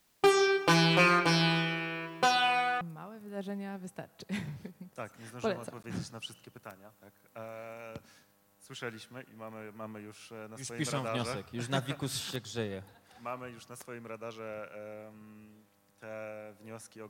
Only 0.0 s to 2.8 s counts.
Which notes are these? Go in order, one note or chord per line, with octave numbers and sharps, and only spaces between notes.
G4
E3
F3
E3
B3